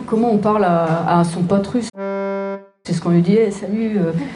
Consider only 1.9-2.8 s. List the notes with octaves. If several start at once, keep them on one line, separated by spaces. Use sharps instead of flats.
G3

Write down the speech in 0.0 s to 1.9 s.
Comment on parle à, son pote russe?